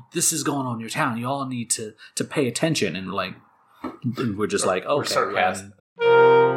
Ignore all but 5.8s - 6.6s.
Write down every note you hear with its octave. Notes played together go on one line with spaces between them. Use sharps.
C3 F3 A#4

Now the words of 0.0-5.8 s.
this is going on in your town you all need to to pay attention and like and we're just like We're okay sarcastic.